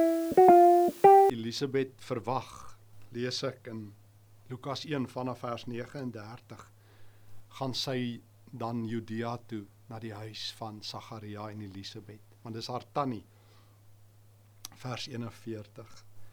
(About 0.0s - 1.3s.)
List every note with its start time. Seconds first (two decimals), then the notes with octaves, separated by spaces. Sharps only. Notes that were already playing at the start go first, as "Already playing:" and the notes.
Already playing: E4
0.37 F#4
0.48 F4
1.04 G4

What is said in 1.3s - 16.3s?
Elisabet verwag, lees ek in Lukas 1 vanaf vers 39 gaan sy dan Judea toe na die huis van Sagaria en Elisabet, want dis haar tannie. Vers 41